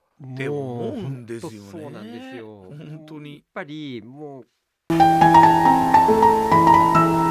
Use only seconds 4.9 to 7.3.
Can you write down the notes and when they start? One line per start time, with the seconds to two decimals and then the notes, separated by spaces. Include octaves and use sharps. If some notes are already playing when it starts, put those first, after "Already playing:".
Already playing: E3
5.00 G5
5.21 E3 G#5
5.34 A#5
5.43 A5
5.65 C4 A#5
5.94 A5
6.08 A3
6.22 A#5
6.51 E3 B5
6.67 A#5
6.74 B5
6.95 E3 E6